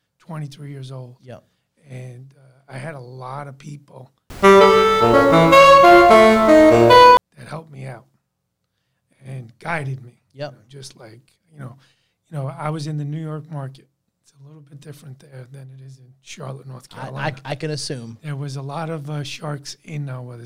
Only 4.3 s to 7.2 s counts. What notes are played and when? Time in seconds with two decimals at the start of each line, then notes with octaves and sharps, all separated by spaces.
4.44 G3
4.61 A4
5.02 A#2
5.13 C#4
5.32 E3
5.52 C#5
5.84 F4
6.10 A3
6.48 D#4
6.71 A#2
6.90 B4